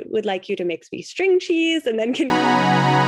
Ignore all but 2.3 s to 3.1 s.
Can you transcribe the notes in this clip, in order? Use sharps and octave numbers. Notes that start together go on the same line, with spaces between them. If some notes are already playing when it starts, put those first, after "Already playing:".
Already playing: C#3 F#3 B3 D#4 F#5 G#5 A#5 B5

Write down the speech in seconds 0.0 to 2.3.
would like you to make me string cheese. And then can